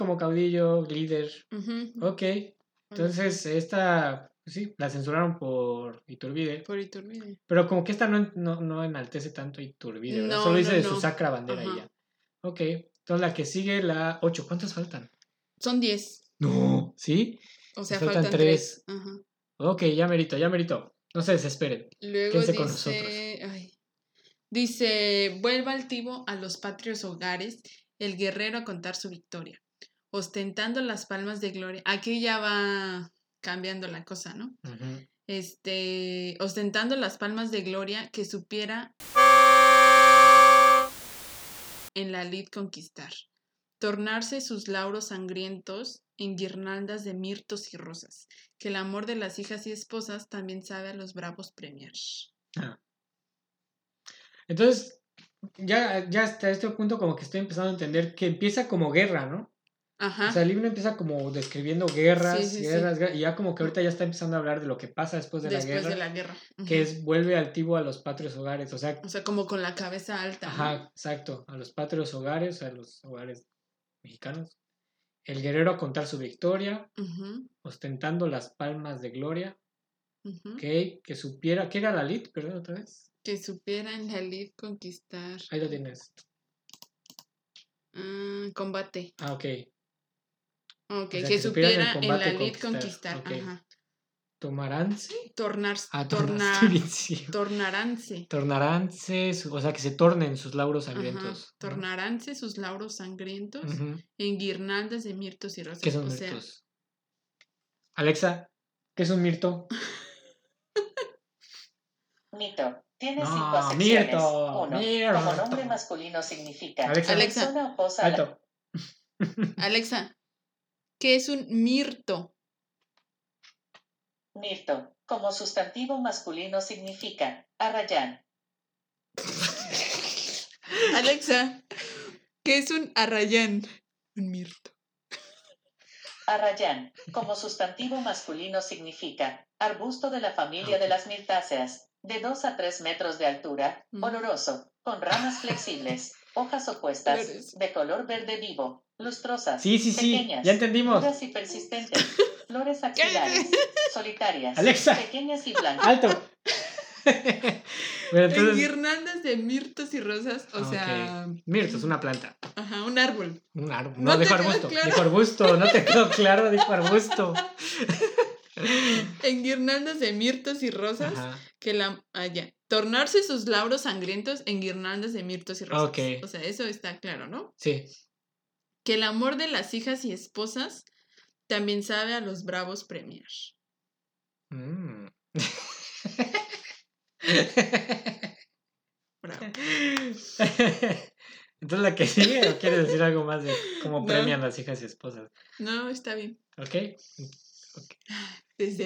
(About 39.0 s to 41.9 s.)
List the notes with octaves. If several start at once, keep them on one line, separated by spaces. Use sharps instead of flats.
C4 C#5 D6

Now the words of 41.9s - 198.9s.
en la lid conquistar, tornarse sus lauros sangrientos en guirnaldas de mirtos y rosas, que el amor de las hijas y esposas también sabe a los bravos premiar. Entonces, ya, ya hasta este punto como que estoy empezando a entender que empieza como guerra, ¿no? Ajá. O sea, el libro empieza como describiendo guerras, Sí, sí, sí. guerras, guerras, y ya como que ahorita ya está empezando a hablar de lo que pasa después de después la guerra, de la guerra. que es vuelve altivo a los patrios hogares, o sea, O sea, como con la cabeza alta. ¿no? ajá, exacto, a los patrios hogares, a los hogares mexicanos. El guerrero a contar su victoria, ostentando las palmas de gloria, ujú. ok, que supiera, ¿qué era la lid? Perdón, otra vez. Que supiera en la lid conquistar. Ahí lo tienes. Ah, combate. Ah, ok. Ok, O sea, que, que supiera en la lid conquistar. conquistar. Ok. Ajá. Tomaránse. Tornar, Ah, tornar, tornarse, tornaránse. Tornaránse, su- o sea, que se tornen sus lauros Ajá, sangrientos. ¿no? Tornaránse sus lauros sangrientos Ujú. en guirnaldas de mirtos y rosas. ¿Qué son o sea, mirtos? Alexa, ¿qué es un mirto? Mito. Tiene No, cinco acepciones. Mirto, Uno, Mirto. como nombre masculino significa Alexa. Alexa. persona o cosa a la- Alto. Alexa, ¿qué es un mirto? Mirto, como sustantivo masculino significa arrayán. Alexa, ¿qué es un arrayán? Un mirto. Arrayán, como sustantivo masculino significa arbusto de la familia de las mirtáceas, de 2 a 3 metros de altura, Mm. oloroso, con ramas flexibles, hojas opuestas, de color verde vivo, lustrosas, Sí, sí, sí, pequeñas, ya entendimos. duras y persistentes, flores axilares, solitarias, Alexa. pequeñas y blancas. Alto. bueno, entonces. guirnaldas de mirtos y rosas, o Ah, sea. Mirto es una planta. ajá, un árbol. Un árbol. No No, dijo arbusto. claro. Dijo arbusto. No te quedó claro, dijo arbusto. En guirnaldas de mirtos y rosas, Ajá. que la ah, ya. tornarse sus lauros sangrientos en guirnaldas de mirtos y rosas. Ok. O sea, eso está claro, ¿no? Sí. Que el amor de las hijas y esposas también sabe a los bravos premiar. Mm. Bravo. Entonces la que sigue o quieres decir algo más de cómo No. premian las hijas y esposas. No, está bien. ¿Ok? Desde